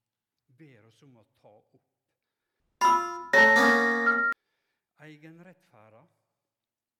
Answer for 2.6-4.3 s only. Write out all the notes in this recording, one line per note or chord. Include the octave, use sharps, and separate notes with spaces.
F4 B5 E6
A3 C#5 A#5 A#6
A#3 B3 C#4
F6